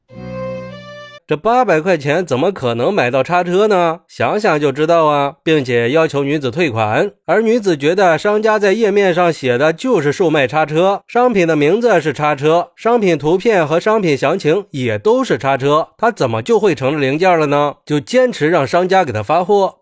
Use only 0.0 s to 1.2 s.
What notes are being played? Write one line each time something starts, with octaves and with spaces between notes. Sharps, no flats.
B1 B2 F#3 C5
D5